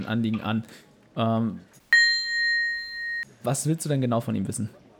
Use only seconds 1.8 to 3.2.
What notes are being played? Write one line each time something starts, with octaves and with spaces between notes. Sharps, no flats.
A#6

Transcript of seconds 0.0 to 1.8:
Anliegen an. Ähm,